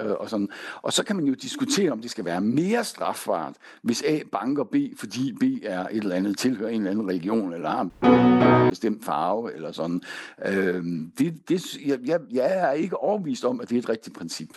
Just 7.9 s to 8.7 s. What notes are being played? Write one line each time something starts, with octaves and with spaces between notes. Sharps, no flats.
B2 F#3 B3 F#4
B2 B3 D#4